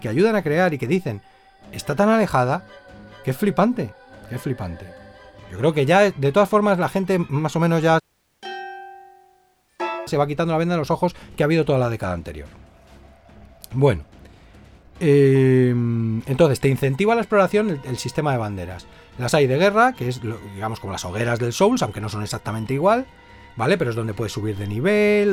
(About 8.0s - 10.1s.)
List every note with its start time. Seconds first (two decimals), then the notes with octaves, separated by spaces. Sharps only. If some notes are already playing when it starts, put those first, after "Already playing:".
8.43 F#4 G5
9.80 F4 C#5 E5 A5 D6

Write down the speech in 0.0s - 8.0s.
que ayudan a crear y que dicen, está tan alejada que es flipante, que es flipante. Yo creo que ya, de todas formas, la gente más o menos ya